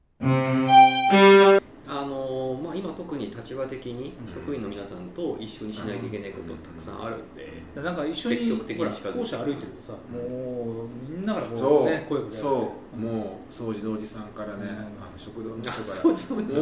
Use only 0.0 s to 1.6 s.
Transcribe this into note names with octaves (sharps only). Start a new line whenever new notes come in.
C3
G5
G3